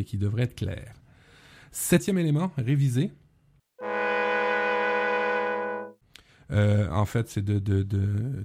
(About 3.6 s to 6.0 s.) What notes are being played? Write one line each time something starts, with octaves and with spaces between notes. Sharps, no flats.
A2 G#3 B4